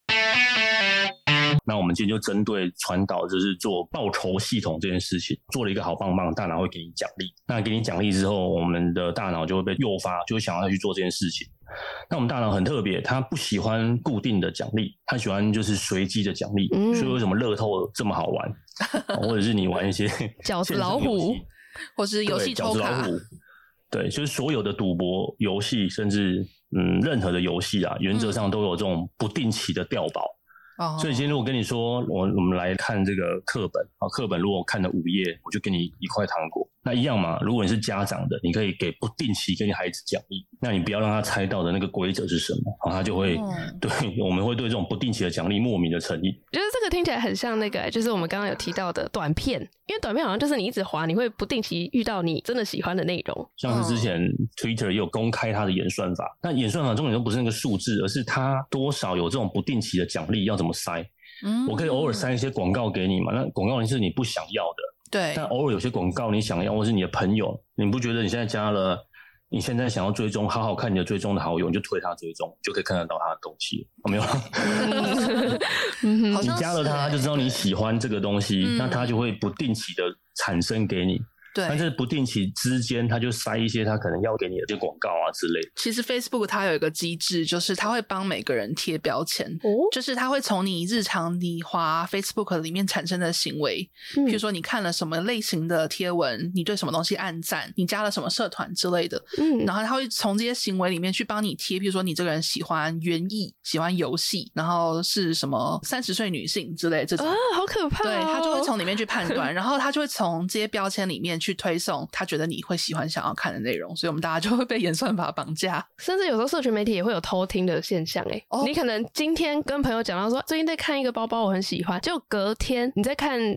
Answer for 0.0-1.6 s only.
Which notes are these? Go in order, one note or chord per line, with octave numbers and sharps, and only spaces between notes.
A3
B3
A3
G3
D3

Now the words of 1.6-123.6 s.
那我们今天就针对传导，就是做报酬系统这件事情，做了一个好棒棒，大脑会给你奖励。那给你奖励之后，我们的大脑就会被诱发，就会想要去做这件事情。那我们大脑很特别，它不喜欢固定的奖励，它喜欢就是随机的奖励。嗯，所以为什么乐透这么好玩，或者是你玩一些角子老虎，或是游戏抽卡，对，就是所有的赌博游戏，甚至嗯任何的游戏啊，原则上都有这种不定期的掉保。哦，所以今天如果跟你说，我我们来看这个课本啊，课本如果看了五页，我就给你一块糖果。那一样嘛，如果你是家长的，你可以给不定期给你孩子奖励，那你不要让他猜到的那个规则是什么，然后他就会、嗯、对，我们会对这种不定期的奖励莫名的诚意。觉得这个听起来很像那个，就是我们刚刚有提到的短片，因为短片好像就是你一直滑，你会不定期遇到你真的喜欢的内容。像是之前 Twitter 也有公开它的演算法，那演算法重点都不是那个数字，而是它多少有这种不定期的奖励要怎么塞。嗯，我可以偶尔塞一些广告给你嘛，那广告你是你不想要的。对，但偶尔有些广告你想要，或是你的朋友，你不觉得你现在加了，你现在想要追踪，好好看你的追踪的好友，你就推他追踪，就可以看得到他的东西，有没有？你加了他，他就知道你喜欢这个东西，嗯、那他就会不定期的产生给你。对，但是不定期之间，他就塞一些他可能要给你的这些广告啊之类的。其实 Facebook 它有一个机制，就是它会帮每个人贴标签，哦，就是它会从你日常你滑 Facebook 里面产生的行为，嗯，比如说你看了什么类型的贴文，你对什么东西按赞，你加了什么社团之类的，嗯，然后它会从这些行为里面去帮你贴，比如说你这个人喜欢园艺，喜欢游戏，然后是什么三十岁女性之类这种。啊，好可怕哦，对，它就会从里面去判断， 然后它就会从这些标签里面去。去推送他觉得你会喜欢、想要看的内容，所以我们大家就会被演算法绑架， 甚至有时候社群媒体也会有偷听的现象。哎，你可能今天跟朋友讲到说最近在看一个包包，我很喜欢，就隔天你在看